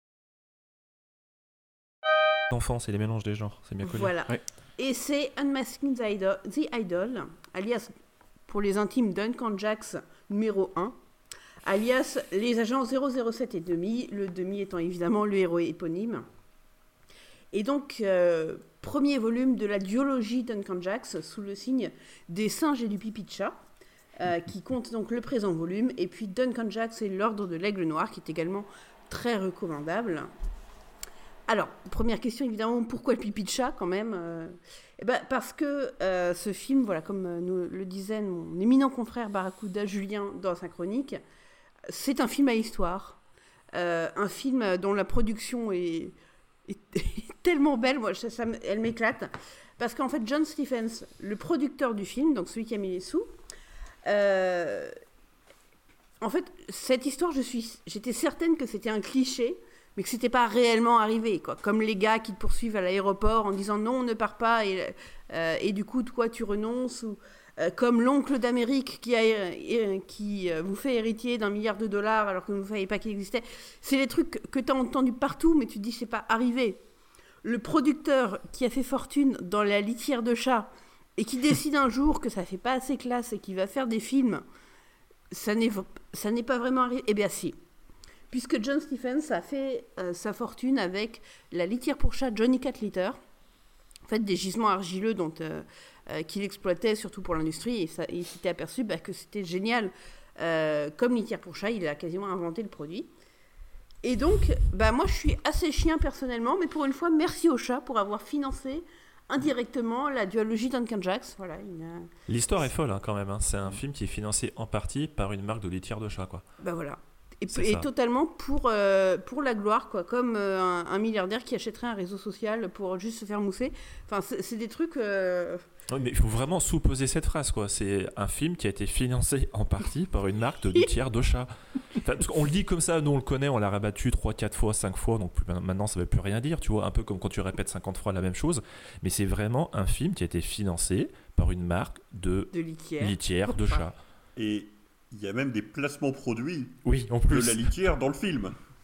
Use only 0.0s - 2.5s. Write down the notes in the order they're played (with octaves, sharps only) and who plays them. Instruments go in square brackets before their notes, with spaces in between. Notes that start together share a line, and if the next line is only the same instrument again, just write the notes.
[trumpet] D#5 [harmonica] G5